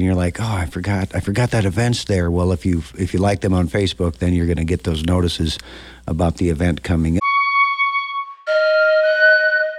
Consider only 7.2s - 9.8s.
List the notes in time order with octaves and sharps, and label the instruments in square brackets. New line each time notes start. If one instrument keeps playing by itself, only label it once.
[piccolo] C#6
[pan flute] D#5 [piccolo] F6
[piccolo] F#6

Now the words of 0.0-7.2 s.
you're like oh I forgot I forgot that event's there. Well if you if you like them on Facebook then you're going to get those notices about the event coming